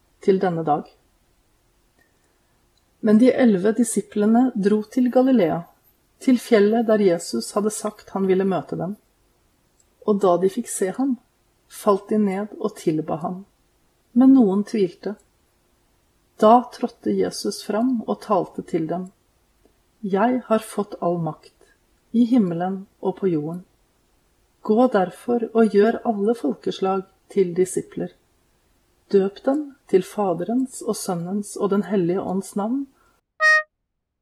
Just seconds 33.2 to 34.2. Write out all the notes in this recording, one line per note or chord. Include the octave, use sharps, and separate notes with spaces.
D#5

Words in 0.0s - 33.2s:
til denne dag. Men de elleve disiplene dro til Galilea, til fjellet der Jesus hadde sagt han ville møte dem. Og da de fikk se ham, falt de ned og tilba ham. Men noen tvilte. Da trådte Jesus fram og talte til dem. Jeg har fått all makt, i himmelen og på jorden. Gå derfor og gjør alle folkeslag til disipler. Døp dem til Faderens og Sønnens og Den hellige ånds navn,